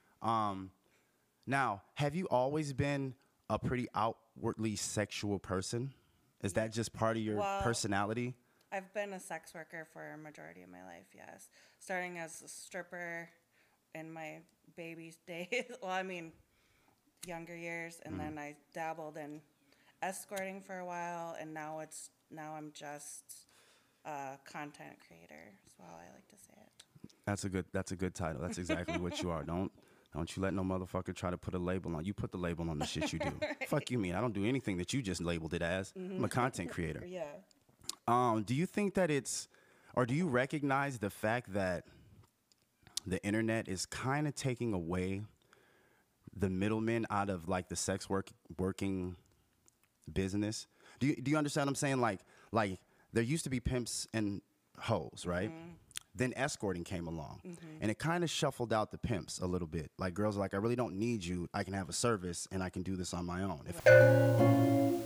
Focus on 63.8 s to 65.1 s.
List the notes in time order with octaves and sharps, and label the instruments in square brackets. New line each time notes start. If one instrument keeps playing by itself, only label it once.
[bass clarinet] A#2 [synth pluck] C5 D5 F#6
[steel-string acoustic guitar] C#4
A2 C#4 F4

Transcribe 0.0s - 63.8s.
Um, now, have you always been a pretty outwardly sexual person? Is that just part of your Well- personality? I've been a sex worker for a majority of my life, yes. Starting as a stripper in my baby days. well, I mean, younger years, and then I dabbled in escorting for a while, and now it's now I'm just a content creator. Is how I like to say it. That's a good. That's a good title. That's exactly what you are. Don't don't you let no motherfucker try to put a label on. You put the label on the shit you do. Fuck you, mean I don't do anything that you just labeled it as. I'm a content creator. Yeah. Um, do you think that it's, or do you recognize the fact that the internet is kind of taking away the middlemen out of like the sex work working business? Do you do you understand what I'm saying? Like like there used to be pimps and hoes, right? Mm-hmm. Then escorting came along, mm-hmm. and it kind of shuffled out the pimps a little bit. Like girls are like, I really don't need you. I can have a service, and I can do this on my own if